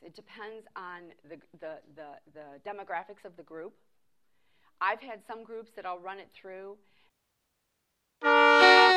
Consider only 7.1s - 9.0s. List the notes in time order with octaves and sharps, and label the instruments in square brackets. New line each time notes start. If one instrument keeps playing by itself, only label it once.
[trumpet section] D4 A#4
[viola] F#4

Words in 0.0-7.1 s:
It depends on the, the, the, the, demographics of the group. I've had some groups that I'll run it through,